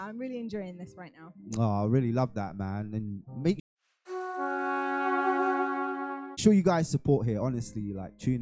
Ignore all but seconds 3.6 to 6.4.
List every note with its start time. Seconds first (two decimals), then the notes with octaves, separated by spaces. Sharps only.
4.07 F#4
4.39 C#4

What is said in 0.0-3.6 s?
I'm really enjoying this right now. Oh, I really love that, man. And make